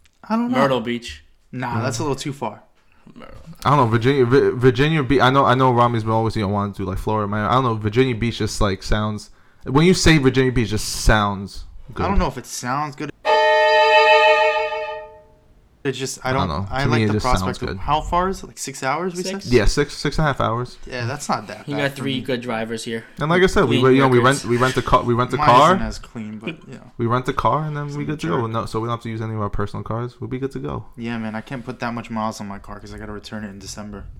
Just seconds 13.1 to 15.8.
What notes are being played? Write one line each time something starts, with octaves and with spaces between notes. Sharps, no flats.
A4 D#5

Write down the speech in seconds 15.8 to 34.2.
It just I I don't. don't know. I To me, like it the just sounds prospect of how far is it? Like six hours? We Six? said. Yeah, six six and a half hours. Yeah, that's not that. You bad got three good drivers here. And like I said, we Clean you know we rent we rent the car we rent a Mine isn't car as clean, but yeah. we rent the car and then we Some good to go. No, so we don't have to use any of our personal cars. We'll be good to go. Yeah, man, I can't put that much miles on my car because I got to return it in December.